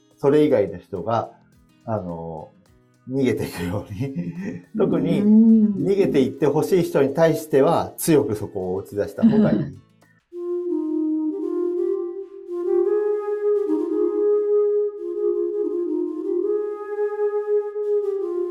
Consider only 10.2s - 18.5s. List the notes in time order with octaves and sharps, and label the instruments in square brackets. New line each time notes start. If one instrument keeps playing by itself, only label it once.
[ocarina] F4
D#4
G4
F4
G4
F4
G4
G#4
G4
D#4
F4
G#4
F4
G#4
F4
G#4
D#4
F4
D#4
F4
G4
G#4
G#4
G4
F4